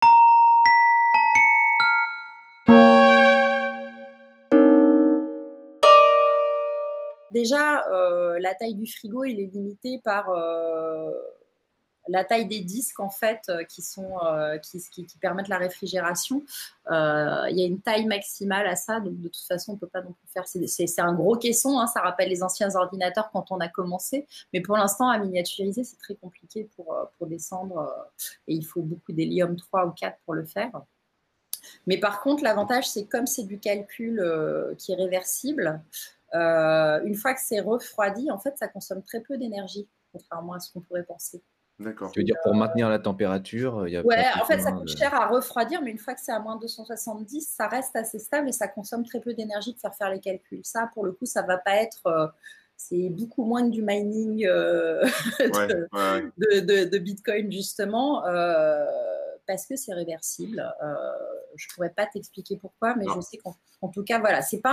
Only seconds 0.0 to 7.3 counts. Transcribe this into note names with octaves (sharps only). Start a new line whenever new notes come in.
A#5
B6
A5
C#7
F6
A#3 C#5 G5
C4 D4 D#4 A#4 C#5
A#4 D5 D#5